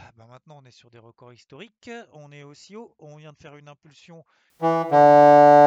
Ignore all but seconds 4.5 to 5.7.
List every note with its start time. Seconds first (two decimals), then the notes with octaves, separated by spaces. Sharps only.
4.62 E3
4.91 D3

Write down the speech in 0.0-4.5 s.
bah maintenant on est sur des records historiques, on est aussi haut, on vient de faire une impulsion